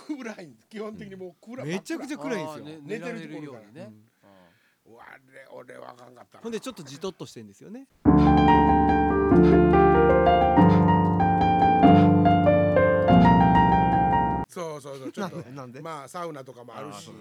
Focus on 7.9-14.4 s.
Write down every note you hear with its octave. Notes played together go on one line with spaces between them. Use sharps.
D2 D3 F3
G5
G5
A#5
G5
G5
G4
D2 D3 F3 F4
F4
G4
A#4
C5
F5
G5
G2 D3 F3 A#5
A#5
G5
G5
G5
G2 D3 F3 F5
F5
D5
C5
C2 A#2 F3 F5
A#5
G5
A#5
G5
G5
A#5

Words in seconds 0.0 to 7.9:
暗いん。基本的にもう暗い、めちゃくちゃ暗いんですよ。寝てるところから。にね俺はあかんかったな。ほんでちょっとじとっとしてんですよね。